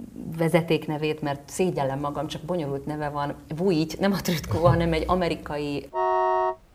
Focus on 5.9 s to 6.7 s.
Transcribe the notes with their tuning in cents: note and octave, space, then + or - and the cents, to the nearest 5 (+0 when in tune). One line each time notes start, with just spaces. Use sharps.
F#4 +0 E5 -35 A#5 +0